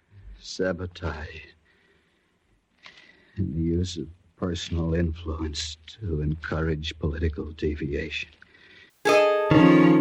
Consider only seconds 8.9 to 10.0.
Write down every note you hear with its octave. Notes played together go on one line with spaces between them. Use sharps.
G#4 A4 D#5
D#3 F3 C#4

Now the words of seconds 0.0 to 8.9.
sabotage and the use of personal influence to encourage political deviation